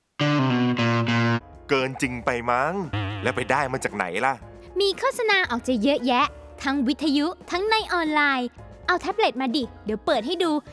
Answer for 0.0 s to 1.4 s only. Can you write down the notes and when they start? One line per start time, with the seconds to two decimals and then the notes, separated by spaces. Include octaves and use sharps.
0.21 D3
0.39 C3
0.50 B2
0.79 A#2
1.08 A#2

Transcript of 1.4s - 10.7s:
เกินจริงไปมั้งแล้วไปได้มาจากไหนล่ะมีโฆษณาออกจะเยอะแยะทั้งวิทยุทั้งในออนไลน์เอาแท็บเล็ตมาดิ เดี๋ยวเปิดให้ดู